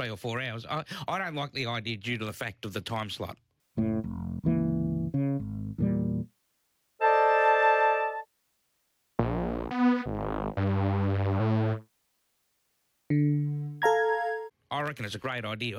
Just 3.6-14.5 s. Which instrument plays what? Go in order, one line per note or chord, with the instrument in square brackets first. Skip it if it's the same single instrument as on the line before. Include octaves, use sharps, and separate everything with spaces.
[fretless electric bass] F#1 A2
F1
G1 C#2 E3 A#3
C#3
G#1
E2 A#2 G3
[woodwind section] A4 C5 D5 D#5 A5
[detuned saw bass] A#1
B3
G#1
G2
A2
[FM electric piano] D3
A4 F5 A#5 G#6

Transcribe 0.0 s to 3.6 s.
three or four hours. I, I don't like the idea due to the fact of the time slot.